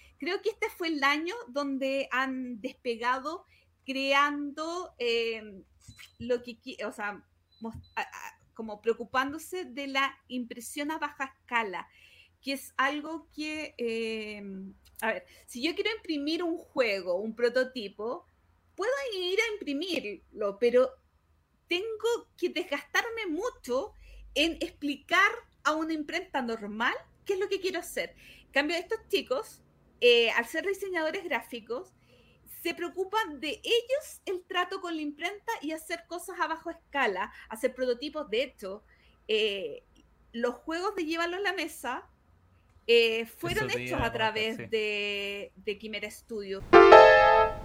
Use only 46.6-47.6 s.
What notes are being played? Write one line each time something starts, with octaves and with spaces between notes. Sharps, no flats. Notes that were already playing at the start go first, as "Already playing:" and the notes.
F4 G4 A4 F5
A4 C5 D#5 E5 G#5 A5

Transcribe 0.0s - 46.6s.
Creo que este fue el año donde han despegado creando eh, lo que, o sea, como preocupándose de la impresión a baja escala, que es algo que, eh, a ver, si yo quiero imprimir un juego, un prototipo, puedo ir a imprimirlo, pero tengo que desgastarme mucho en explicar a una imprenta normal qué es lo que quiero hacer. En cambio, estos chicos, eh, al ser diseñadores gráficos, se preocupan de ellos el trato con la imprenta y hacer cosas a bajo escala, hacer prototipos. De hecho, eh, los juegos de llevarlo a la mesa eh, fueron hechos a través de, de Quimera Studio.